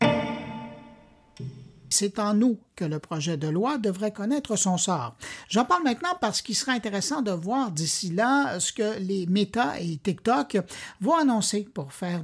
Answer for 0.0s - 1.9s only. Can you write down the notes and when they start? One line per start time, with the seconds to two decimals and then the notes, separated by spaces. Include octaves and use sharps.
0.02 A#3 D4